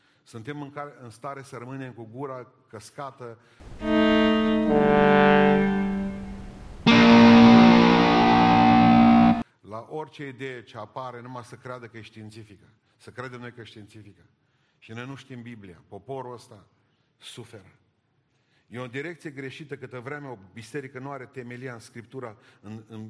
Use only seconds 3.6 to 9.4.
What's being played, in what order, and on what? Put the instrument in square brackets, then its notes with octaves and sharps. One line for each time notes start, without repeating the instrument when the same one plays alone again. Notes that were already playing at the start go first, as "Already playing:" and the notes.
[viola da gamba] A3 D#4
[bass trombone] D3 [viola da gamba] G3
[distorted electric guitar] A#3 D4